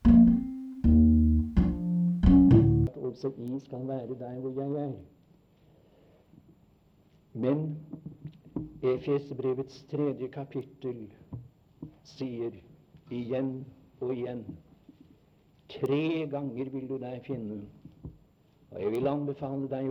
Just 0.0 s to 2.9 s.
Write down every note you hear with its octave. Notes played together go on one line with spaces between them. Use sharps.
F3 A#3
C4
D#2
F3 D4
F#3 C#4
D2 A2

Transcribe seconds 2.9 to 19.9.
at også I skal være der hvor jeg er. Men Efesebrevets tredje kapittel sier igjen og igjen Tre ganger vil du deg finne. Og jeg vil anbefale deg